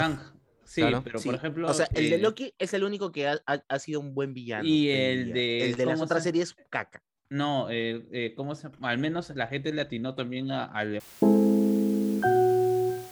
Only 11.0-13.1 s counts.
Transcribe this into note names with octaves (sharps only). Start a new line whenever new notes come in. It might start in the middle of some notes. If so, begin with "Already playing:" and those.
G#3 C4 E4 G#4 A4
A#2 F#4 F#5 G6